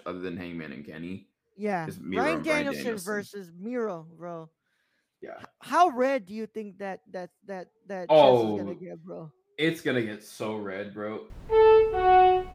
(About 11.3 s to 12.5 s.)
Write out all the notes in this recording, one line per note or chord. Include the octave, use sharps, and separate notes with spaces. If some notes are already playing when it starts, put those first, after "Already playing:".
A4
F#4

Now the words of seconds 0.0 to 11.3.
other than Hangman and Kenny. Yeah, Bryan Danielson, Danielson. versus Miro, bro. Yeah, How red do you think that that that that chest is Oh. gonna get, bro? it's gonna get so red, bro.